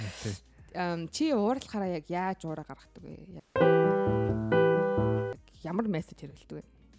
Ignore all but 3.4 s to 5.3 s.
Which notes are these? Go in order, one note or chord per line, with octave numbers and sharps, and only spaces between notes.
C5
E3 G4 B4
G3
A2
A2
E3 G4 B4
G3
A2